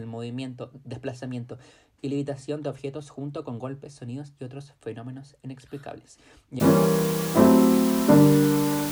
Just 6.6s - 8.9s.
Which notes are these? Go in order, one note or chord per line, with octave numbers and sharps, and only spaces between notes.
E3 G3 A#3 C#4 F4
F#3 A3 C4 E4 G4
D3 G3 A#3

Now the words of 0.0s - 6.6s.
el movimiento, desplazamiento y levitación de objetos junto con golpes, sonidos y otros fenómenos inexplicables. Y